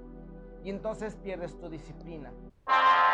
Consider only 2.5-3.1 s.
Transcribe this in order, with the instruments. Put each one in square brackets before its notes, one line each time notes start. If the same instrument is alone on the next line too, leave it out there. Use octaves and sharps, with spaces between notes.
[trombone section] F2 D3 F3 C4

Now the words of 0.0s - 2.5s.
y entonces pierdes tu disciplina,